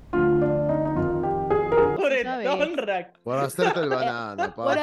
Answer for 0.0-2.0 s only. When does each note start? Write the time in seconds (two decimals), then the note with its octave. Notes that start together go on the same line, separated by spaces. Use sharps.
0.13 D2 D3 F3 F4
0.42 D4
0.69 D#4
0.85 D#4
0.95 F2 D#3 F4
1.23 G4
1.50 G#4
1.72 A#4
1.77 D3 F3 G#4